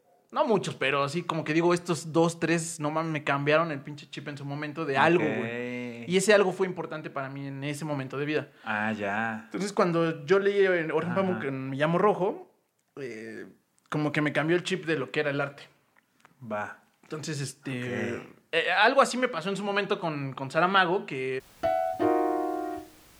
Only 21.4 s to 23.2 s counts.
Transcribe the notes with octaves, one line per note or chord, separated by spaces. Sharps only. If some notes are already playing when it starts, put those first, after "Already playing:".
E5 F#5
D#4 F4 F#4 A#4 D#5